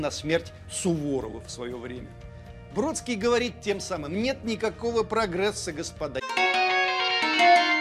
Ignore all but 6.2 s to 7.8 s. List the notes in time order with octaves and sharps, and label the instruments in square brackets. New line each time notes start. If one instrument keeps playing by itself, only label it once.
[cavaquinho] C5
A#4
[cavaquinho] F#4 [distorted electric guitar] C#5
[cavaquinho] F#4 [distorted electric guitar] D#5
[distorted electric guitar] C#5
C5
A#4
A#4
[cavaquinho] D#4 [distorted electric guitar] A4
[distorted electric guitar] F#4
[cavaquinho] F4
[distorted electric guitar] F#4
[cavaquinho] D#4 [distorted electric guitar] F4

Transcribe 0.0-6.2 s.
на смерть Суворова в свое время. Бродский говорит тем самым, нет никакого прогресса, господа.